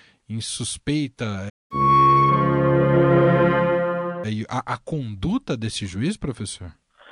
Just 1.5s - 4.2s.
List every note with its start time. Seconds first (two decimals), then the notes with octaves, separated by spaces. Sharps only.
1.75 C#2 C#6
2.37 F3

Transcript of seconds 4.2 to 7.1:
a, a, conduta desse juiz, professor?